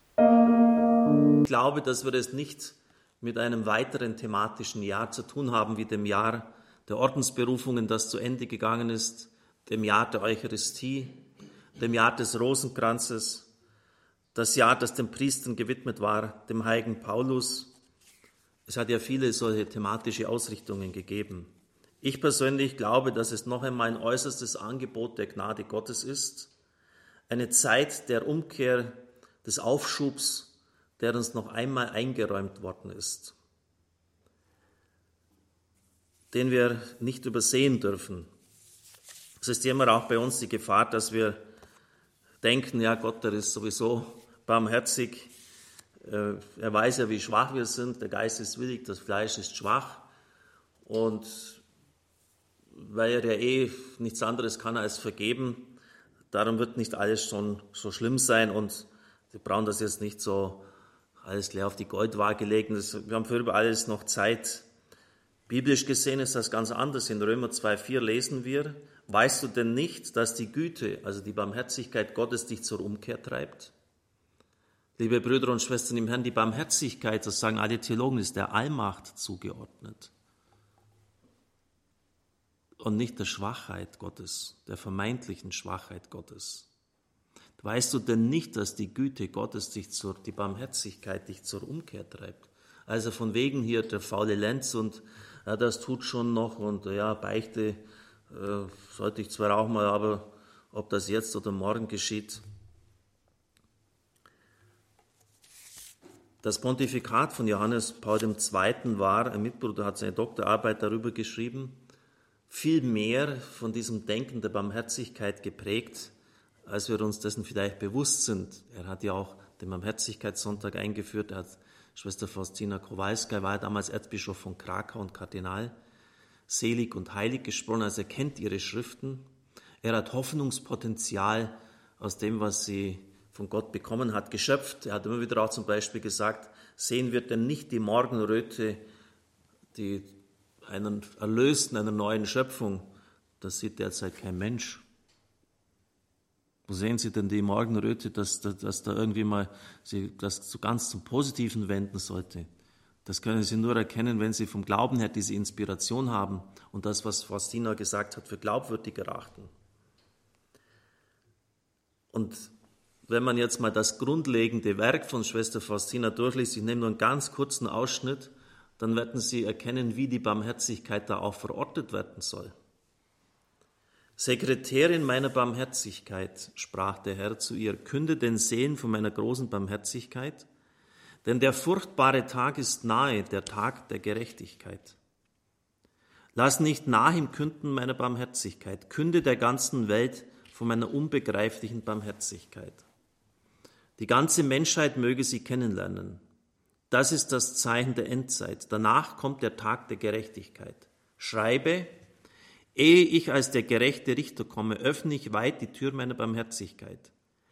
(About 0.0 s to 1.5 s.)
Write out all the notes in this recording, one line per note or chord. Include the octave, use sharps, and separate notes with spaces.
A#3 D#5
A#3
A#3
D3